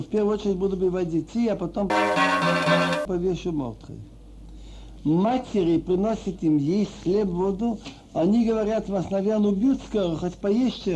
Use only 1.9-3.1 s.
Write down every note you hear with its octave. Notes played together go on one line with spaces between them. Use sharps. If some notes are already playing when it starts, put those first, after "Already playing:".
Already playing: G2
F2
E2
E2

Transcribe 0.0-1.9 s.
первую очередь буду убивать детей, а потом